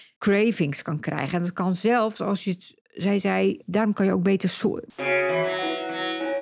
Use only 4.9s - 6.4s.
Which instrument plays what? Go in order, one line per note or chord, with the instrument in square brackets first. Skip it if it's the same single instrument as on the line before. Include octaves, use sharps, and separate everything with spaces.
[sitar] C#3 [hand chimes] F#4 C#5 G#5
[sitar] E3
F#3
[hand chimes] E4 B4 F#5
[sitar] F#3
[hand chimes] E4 C#5 G#5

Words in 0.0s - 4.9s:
cravings kan krijgen. En dat kan zelfs als je het zij zei, daarom kan je ook beter zo,